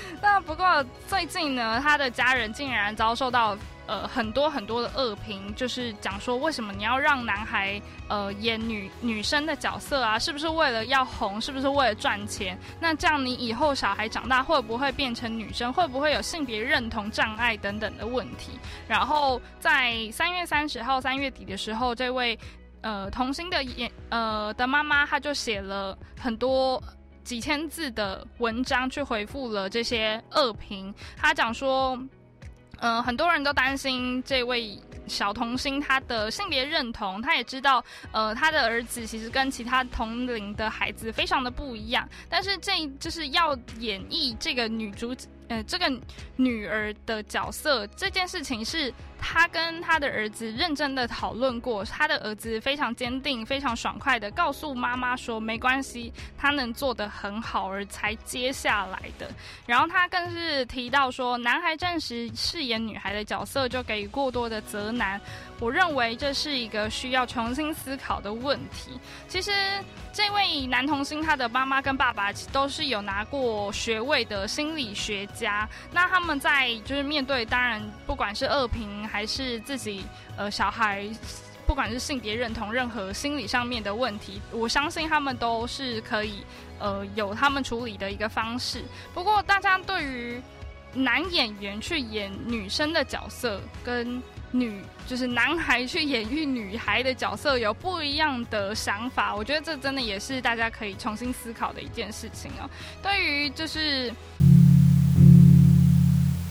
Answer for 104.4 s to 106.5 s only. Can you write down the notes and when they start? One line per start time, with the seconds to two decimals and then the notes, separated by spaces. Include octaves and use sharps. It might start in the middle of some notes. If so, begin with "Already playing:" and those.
Already playing: F2 C#3 F3
105.16 F2 C#3 F3